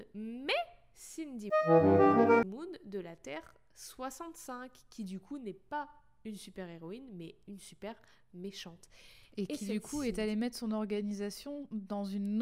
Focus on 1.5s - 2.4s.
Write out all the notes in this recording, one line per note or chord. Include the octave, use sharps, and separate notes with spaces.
D#5
E3
G2
G4
A#3
A#4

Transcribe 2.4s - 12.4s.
Moon de la Terre 65, qui du coup n'est pas une super héroïne, mais une super méchante. Et, Et qui du coup est Cindy- allé mettre son organisation dans une